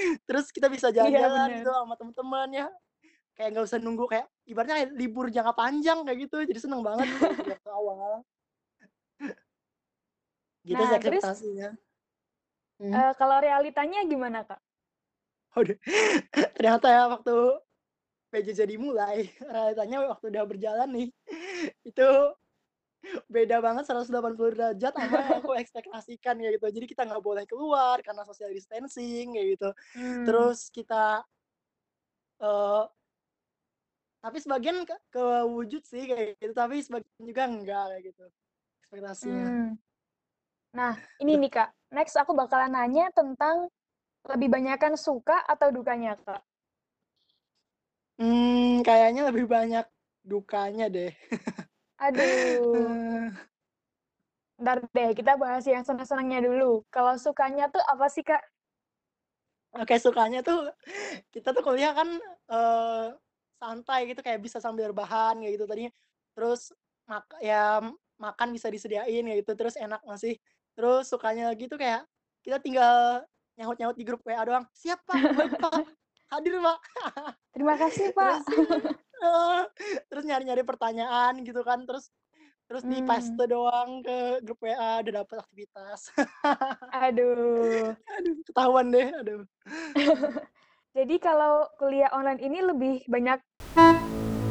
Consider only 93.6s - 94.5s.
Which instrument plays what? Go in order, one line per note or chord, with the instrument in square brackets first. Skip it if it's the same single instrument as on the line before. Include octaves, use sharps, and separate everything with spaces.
[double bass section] A1 A2 [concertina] E4